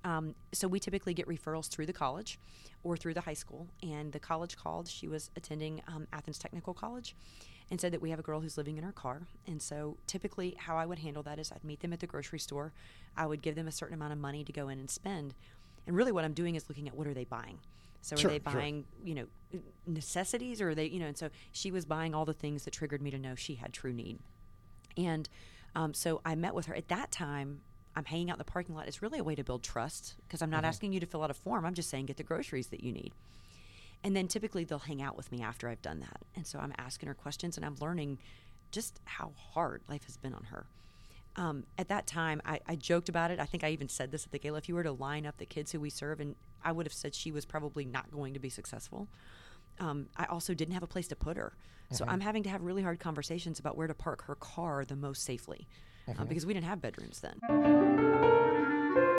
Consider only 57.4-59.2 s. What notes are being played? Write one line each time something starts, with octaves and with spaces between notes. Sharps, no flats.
A#3
A3 D4
A#3 D4
B3
G4
C4
C#4 A4
A4
A#4
D#4
D4
C#4
D4
F#4
F4 C5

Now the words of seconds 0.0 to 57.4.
Um, so we typically get referrals through the college or through the high school. And the college called. She was attending um, Athens Technical College and said that we have a girl who's living in her car. And so typically how I would handle that is I'd meet them at the grocery store. I would give them a certain amount of money to go in and spend. And really what I'm doing is looking at what are they buying. So Sure, are they sure. buying, you know, necessities or are they, you know, and so she was buying all the things that triggered me to know she had true need. And um, so I met with her at that time. I'm hanging out in the parking lot. It's really a way to build trust because I'm not asking you to fill out a form. I'm just saying get the groceries that you need. And then typically they'll hang out with me after I've done that. And so I'm asking her questions and I'm learning just how hard life has been on her. Um, at that time, I, I joked about it. I think I even said this at the gala. If you were to line up the kids who we serve, and I would have said she was probably not going to be successful. Um, I also didn't have a place to put her. So I'm having to have really hard conversations about where to park her car the most safely um, because we didn't have bedrooms then.